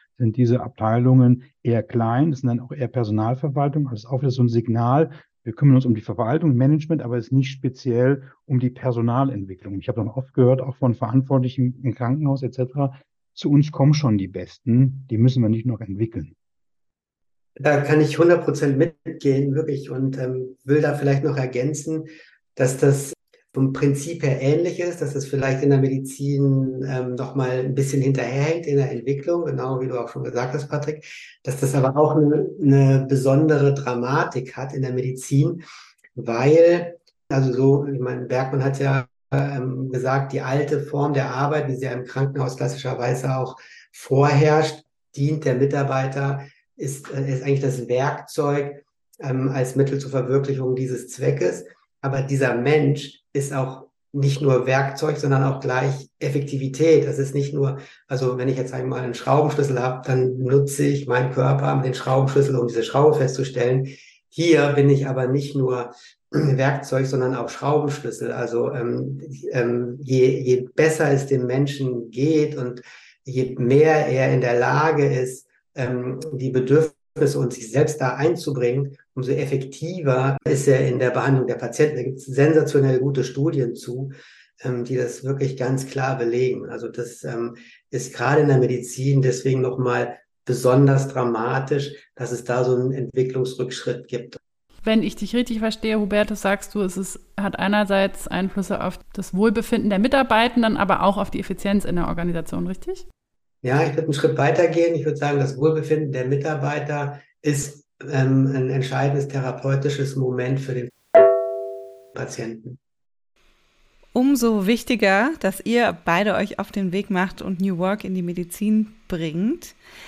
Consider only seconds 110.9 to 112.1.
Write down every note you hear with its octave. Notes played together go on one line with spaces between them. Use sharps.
G4 B4 E5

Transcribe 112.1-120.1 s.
Patienten. Umso wichtiger, dass ihr beide euch auf den Weg macht und New Work in die Medizin bringt.